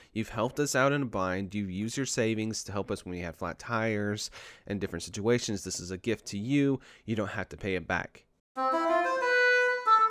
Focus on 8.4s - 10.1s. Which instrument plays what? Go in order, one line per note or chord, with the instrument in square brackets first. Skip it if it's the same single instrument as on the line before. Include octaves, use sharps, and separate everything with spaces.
[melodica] C4
E4
F4
C5
B4
A4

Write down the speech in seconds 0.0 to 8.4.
You've helped us out in a bind. You've used your savings to help us when we have flat tires and different situations. This is a gift to you. You don't have to pay it back.